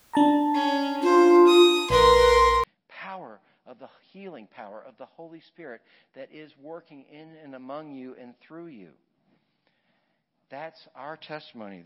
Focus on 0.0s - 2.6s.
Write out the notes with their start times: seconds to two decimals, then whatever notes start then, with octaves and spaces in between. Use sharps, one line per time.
0.13 D4 A5 A#5
0.55 C#4
1.03 F4 C5
1.47 D#6
1.90 A#1 A#4 B4 C6